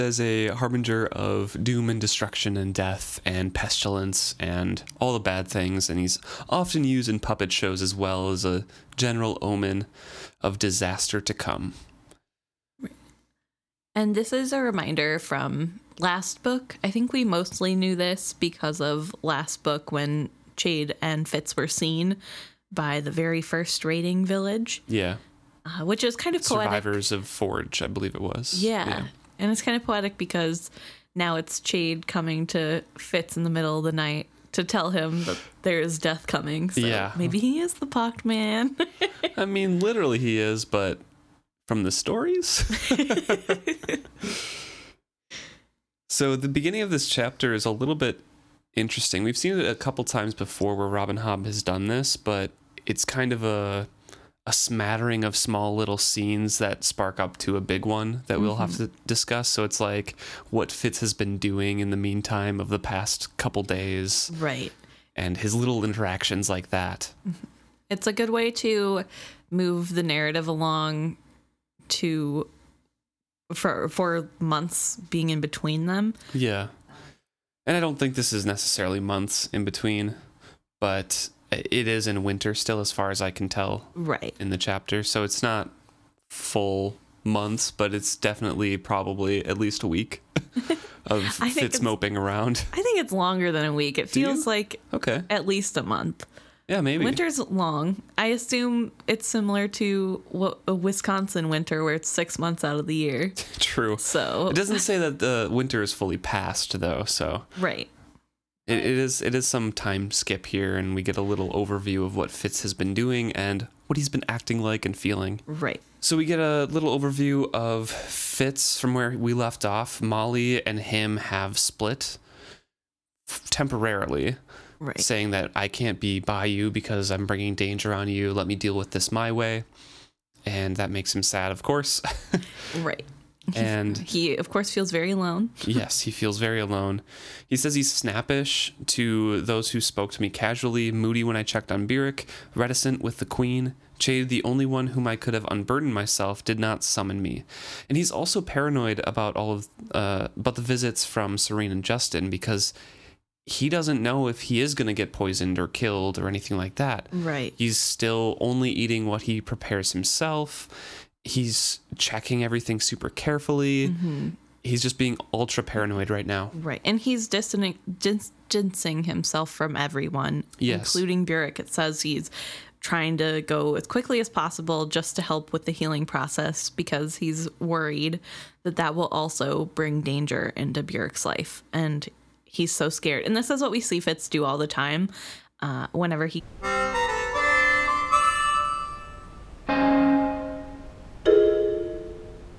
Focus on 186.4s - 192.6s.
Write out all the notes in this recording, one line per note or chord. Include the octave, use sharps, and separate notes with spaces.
G3 C4
B4 A#5
A4 B4
C4 D4 D5
C6 D6
D5 D6 E6
C#4 C5 D#5 G#5
E4 F4 G#4 A4 B4 D#5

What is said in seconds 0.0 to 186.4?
as a harbinger of doom and destruction and death and pestilence and all the bad things, and he's often used in puppet shows as well as a general omen of disaster to come. And this is a reminder from last book. I think we mostly knew this because of last book when Chade and Fitz were seen by the very first raiding village, Yeah, uh, which is kind of poetic. survivors of Forge, I believe it was. Yeah. And it's kind of poetic because now it's Chade coming to Fitz in the middle of the night to tell him that there is death coming. So Yeah. maybe he is the Pocked Man. I mean, literally he is, but from the stories. so the beginning of this chapter is a little bit interesting. We've seen it a couple times before where Robin Hobb has done this, but it's kind of a a smattering of small little scenes that spark up to a big one that we'll have mm-hmm. to discuss. So it's like what Fitz has been doing in the meantime of the past couple days right. and his little interactions like that. Mm-hmm. It's a good way to move the narrative along to for for months being in between them. Yeah. And I don't think this is necessarily months in between, but it is in winter still, as far as I can tell Right. in the chapter. So it's not full months, but it's definitely probably at least a week of Fitz moping around. I think it's longer than a week. It Do you? feels like Okay. at least a month. Yeah, maybe. Winter's long. I assume it's similar to what a Wisconsin winter where it's 6 months out of the year. True. So It doesn't say that the winter is fully past, though. So right. it, it is it is some time skip here, and we get a little overview of what Fitz has been doing and what he's been acting like and feeling. Right. So we get a little overview of Fitz from where we left off. Molly and him have split temporarily, Right. saying that I can't be by you because I'm bringing danger on you. Let me deal with this my way. And that makes him sad, of course. Right. and He of course feels very alone. yes, he feels very alone. He says he's snappish to those who spoke to me casually, moody when I checked on Burrich, reticent with the queen. Chade, the only one whom I could have unburdened myself, did not summon me. And he's also paranoid about all of uh, about the visits from Serene and Justin because he doesn't know if he is going to get poisoned or killed or anything like that. Right. He's still only eating what he prepares himself. He's checking everything super carefully. Mm-hmm. He's just being ultra paranoid right now. Right. And he's distancing, distancing himself from everyone, Yes. including Burrich. It says he's trying to go as quickly as possible just to help with the healing process because he's worried that that will also bring danger into Burrich's life. And he's so scared. And this is what we see Fitz do all the time. Uh, whenever he